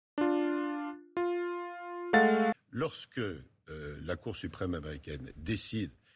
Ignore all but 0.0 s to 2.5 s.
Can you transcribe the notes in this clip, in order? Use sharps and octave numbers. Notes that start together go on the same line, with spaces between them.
D4 F4
F4
G#3 A3 A4 F5 F#5 A6